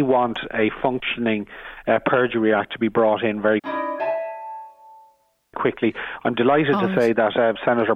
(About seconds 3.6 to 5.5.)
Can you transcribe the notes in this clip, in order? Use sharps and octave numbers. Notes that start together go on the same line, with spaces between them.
C#4 D#4 E4 D5 D#5
C#5 E5 G#5 A5